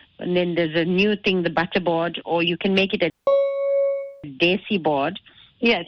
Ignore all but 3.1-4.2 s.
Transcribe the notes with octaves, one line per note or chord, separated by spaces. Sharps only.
C#5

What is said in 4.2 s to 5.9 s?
desi board. Yes.